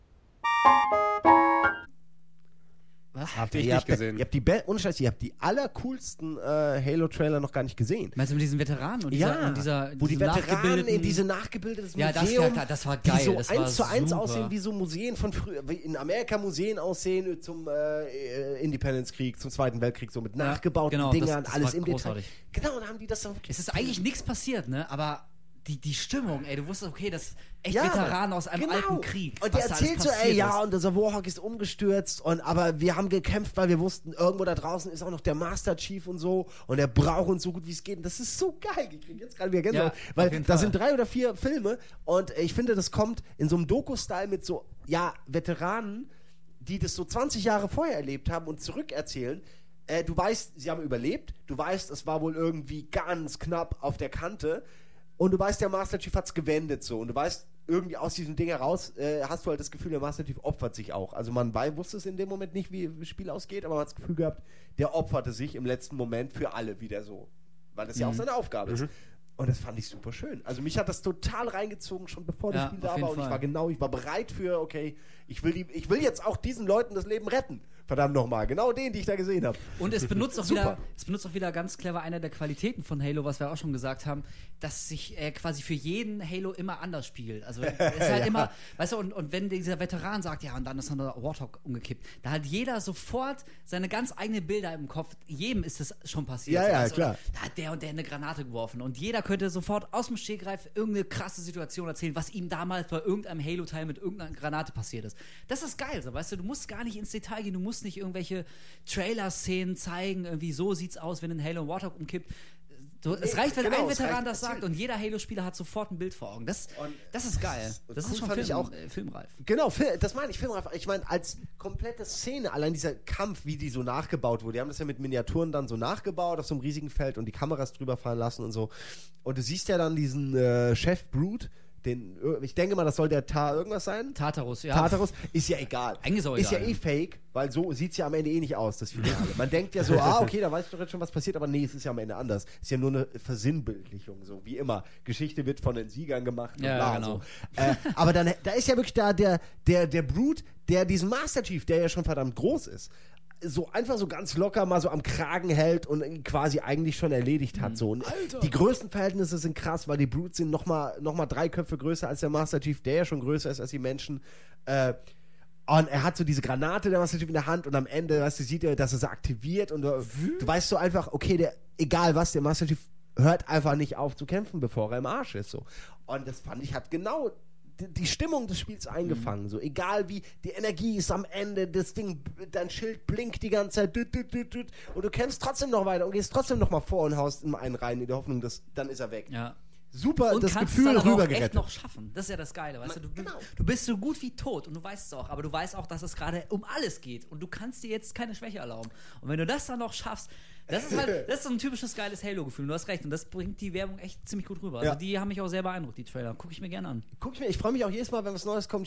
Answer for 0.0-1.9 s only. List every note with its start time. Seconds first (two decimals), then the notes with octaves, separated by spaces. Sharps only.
0.44 A#5 D6
0.65 G#5 A5 C6
0.92 G#4 D#5
1.25 E4 C#5 G#5 A#5
1.64 F6 G6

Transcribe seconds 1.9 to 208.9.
Was? habt ihr ihr nicht habt, gesehen? Ihr habt die, Be- ohne Scheiß, ihr habt die allercoolsten äh, Halo-Trailer noch gar nicht gesehen. Meinst du mit diesen Veteranen und dieser, ja, und dieser wo die Veteranen in diese nachgebildetes Ja, das- Museum, ja, das war geil, die so das war eins zu eins super. aussehen wie so Museen von früher, wie in Amerika Museen aussehen zum äh, äh, Independence-Krieg, zum Zweiten Weltkrieg, so mit Ja, nachgebauten genau, das- Dingern, das alles war im großartig. Detail. Genau, da haben die das dann wirklich Es ist eigentlich nichts passiert, ne? Aber die, die Stimmung, ey, du wusstest, okay, das ist echt Ja, Veteranen aus einem genau. alten Krieg. Und der alles erzählt so, ey, ja, ist. und dieser Warhawk ist umgestürzt, und aber wir haben gekämpft, weil wir wussten, irgendwo da draußen ist auch noch der Master Chief und so, und er braucht uns so gut wie es geht. Und das ist so geil. Ich krieg jetzt gerade wieder Gänsehaut, Ja, weil da sind drei oder vier Filme, und ich finde, das kommt in so einem Doku-Style mit so, ja, Veteranen, die das so 20 Jahre vorher erlebt haben und zurückerzählen. Äh, du weißt, sie haben überlebt, du weißt, es war wohl irgendwie ganz knapp auf der Kante, und du weißt, der Master Chief hat's gewendet so. Und du weißt, irgendwie aus diesem Ding heraus äh, hast du halt das Gefühl, der Master Chief opfert sich auch. Also man wei- wusste es in dem Moment nicht, wie das Spiel ausgeht, aber man hat das Gefühl gehabt, der opferte sich im letzten Moment für alle wieder so. Weil das ja Mhm. auch seine Aufgabe ist. Und das fand ich super schön. Also mich hat das total reingezogen, schon bevor das Ja, Spiel da war. Und ich war genau, ich war bereit für, okay, ich will, die, ich will jetzt auch diesen Leuten das Leben retten. Verdammt nochmal. Genau den, die ich da gesehen habe. Und es benutzt auch wieder, es benutzt auch wieder ganz clever eine der Qualitäten von Halo, was wir auch schon gesagt haben, dass sich äh, quasi für jeden Halo immer anders spiegelt. Also es ist halt Ja. immer, weißt du, und, und wenn dieser Veteran sagt, ja, und dann ist dann der Warthog umgekippt, da hat jeder sofort seine ganz eigenen Bilder im Kopf. Jedem ist das schon passiert. Ja, ja, du, klar. Da hat der und der eine Granate geworfen. Und jeder könnte sofort aus dem Stegreif irgendeine krasse Situation erzählen, was ihm damals bei irgendeinem Halo-Teil mit irgendeiner Granate passiert ist. Das ist geil, so, weißt du, du musst gar nicht ins Detail gehen, du musst nicht irgendwelche Trailer-Szenen zeigen, irgendwie so sieht's aus, wenn ein Halo Warthog umkippt. Es Nee, reicht, wenn genau, ein es Veteran das sagt und jeder Halo-Spieler hat sofort ein Bild vor Augen. Das, das ist geil. das- cool ist schon fand Film, ich auch- äh, filmreif. Genau, das meine ich, Filmreif. Ich meine, als komplette Szene, allein dieser Kampf, wie die so nachgebaut wurde. Die haben das ja mit Miniaturen dann so nachgebaut auf so einem riesigen Feld und die Kameras drüber fahren lassen und so. Und du siehst ja dann diesen äh, Chef Brute, den, ich denke mal, das soll der Tar irgendwas sein. Tartarus, ja. Tartarus, ist ja egal. Eigentlich ist auch Ist ja eh fake, weil so sieht's ja am Ende eh nicht aus, das Finale. Man denkt ja so, ah, okay, da weiß ich doch jetzt schon, was passiert, aber nee, es ist ja am Ende anders. Ist ja nur eine Versinnbildlichung, so wie immer. Geschichte wird von den Siegern gemacht und Ja, bla, genau. so. Äh, aber dann, da ist ja wirklich da der, der, der Brute, der diesen Master Chief, der ja schon verdammt groß ist, so einfach so ganz locker mal so am Kragen hält und quasi eigentlich schon erledigt hat. So. Und Die Größenverhältnisse sind krass, weil die Brutes sind nochmal noch mal drei Köpfe größer als der Master Chief, der ja schon größer ist als die Menschen. Äh, und er hat so diese Granate, der Master Chief in der Hand und am Ende, weißt du, sieht er, dass er sie aktiviert und du, du weißt so einfach, okay, der, egal was, der Master Chief hört einfach nicht auf zu kämpfen, bevor er im Arsch ist, so. Und das fand ich, hat genau die- Stimmung des Spiels eingefangen, so. Egal wie, die Energie ist am Ende, das Ding, dein Schild blinkt die ganze Zeit, düt, düt, düt, und du kämpfst trotzdem noch weiter und gehst trotzdem noch mal vor und haust in einen rein, in der Hoffnung, dass, dann ist er weg. Ja. Super, Und das Gefühl auch echt rübergerettet. noch schaffen. Das ist ja das Geile, weißt du? Du, genau. du bist so gut wie tot und du weißt es auch, aber du weißt auch, dass es gerade um alles geht und du kannst dir jetzt keine Schwäche erlauben. Und wenn du das dann noch schaffst, das ist halt, das ist so ein typisches geiles Halo-Gefühl. Du hast recht und das bringt die Werbung echt ziemlich gut rüber. Also Ja. die haben mich auch sehr beeindruckt, die Trailer. Gucke ich mir gerne an. Guck ich mir, ich freue mich auch jedes Mal, wenn was Neues kommt.